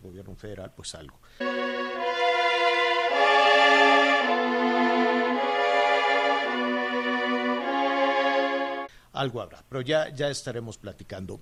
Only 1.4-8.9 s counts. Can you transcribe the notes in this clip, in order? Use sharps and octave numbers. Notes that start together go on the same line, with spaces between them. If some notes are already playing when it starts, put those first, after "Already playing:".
Already playing: B3 F#4 C#5
F4 B4 F5
C#4 G#4 D5 F5 A5
B3 F4 A4
C#4 G#4 B4 D5 F5
B3 F#4 B4 D5
C#4 F4 G#4 C#5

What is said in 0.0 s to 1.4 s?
gobierno federal, pues algo